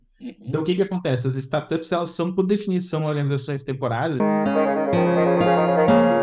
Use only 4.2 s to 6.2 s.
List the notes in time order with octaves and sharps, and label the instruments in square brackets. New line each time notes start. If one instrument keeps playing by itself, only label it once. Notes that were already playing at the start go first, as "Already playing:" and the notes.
Already playing: [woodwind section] D#3 [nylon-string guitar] G#3
[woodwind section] C#3 [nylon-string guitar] C#4
[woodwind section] D#3
C#3
D#3
C#3
[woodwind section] D#3 [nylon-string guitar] F3
[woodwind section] C#3
D#3
C#3
[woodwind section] D#3 [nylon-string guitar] F4
[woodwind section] C#3
D#3
C#3
D#3
[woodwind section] C#3 [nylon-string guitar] A#3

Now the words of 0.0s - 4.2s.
Uhum. Então, o que, que acontece? As startups, elas são, por definição, organizações temporárias.